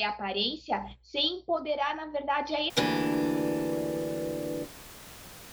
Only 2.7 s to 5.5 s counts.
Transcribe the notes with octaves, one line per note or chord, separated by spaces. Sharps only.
D2 G2 E3 A#3 D4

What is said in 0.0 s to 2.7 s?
aparência, sem empoderar na verdade a